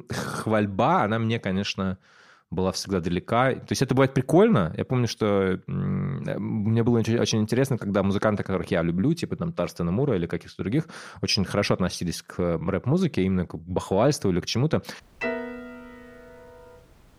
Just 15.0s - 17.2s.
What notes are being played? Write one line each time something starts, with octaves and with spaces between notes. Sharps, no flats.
B3 A#4 E5 B6 E7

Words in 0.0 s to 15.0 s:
хвальба, она мне, конечно, была всегда далека. То есть это бывает прикольно. Я помню, что мне было очень, интересно, когда музыканты, которых я люблю, типа там Тарстена Мура или каких-то других, очень хорошо относились к рэп-музыке, именно к бахвальству или к чему-то,